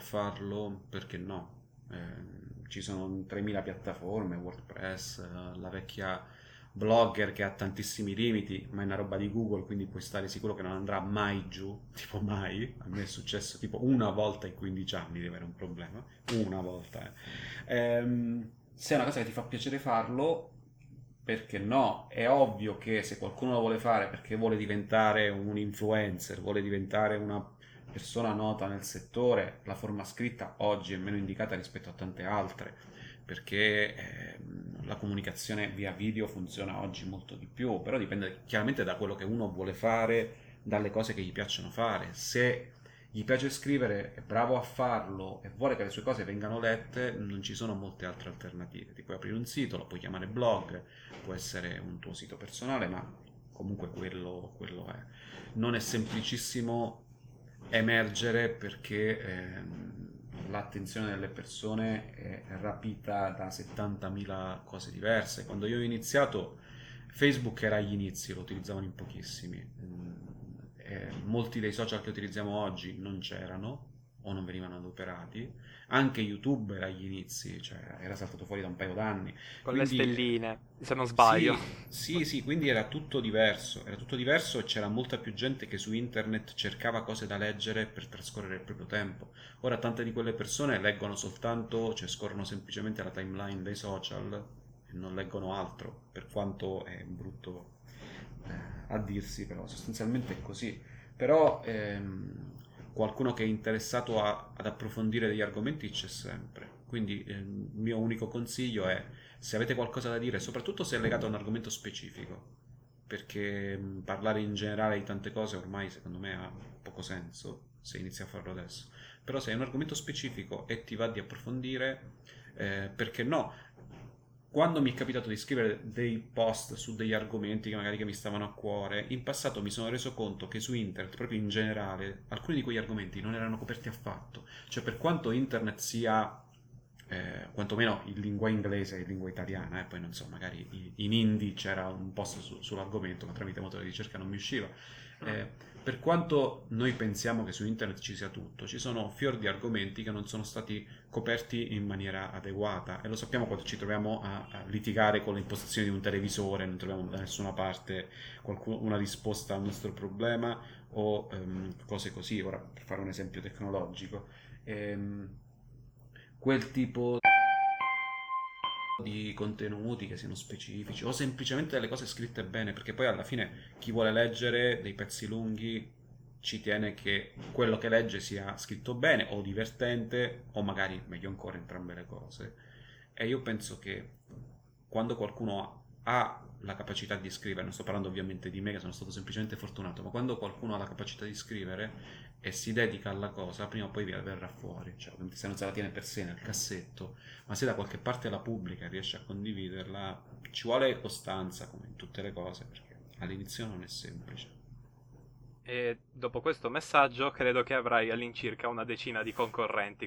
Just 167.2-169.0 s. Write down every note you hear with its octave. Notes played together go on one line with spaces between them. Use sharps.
G5
C6
C6